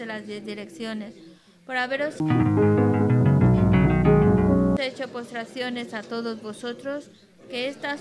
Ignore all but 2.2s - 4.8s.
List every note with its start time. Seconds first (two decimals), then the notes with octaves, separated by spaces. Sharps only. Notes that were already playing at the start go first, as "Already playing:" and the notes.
Already playing: D#3
2.30 B2
2.35 F#2 D#3
2.46 G#2
2.57 G#3
2.62 G#2
2.77 G#2 B3
2.94 G#2
2.99 G#3
3.10 B2
3.20 F#2
3.26 C#3
3.41 B1 B2
3.58 G#2
3.63 B1
3.73 C#3 F#3
3.84 B1
3.90 D#3
4.05 D#3 G#3
4.22 G#2
4.27 B1
4.38 F#2
4.48 C#4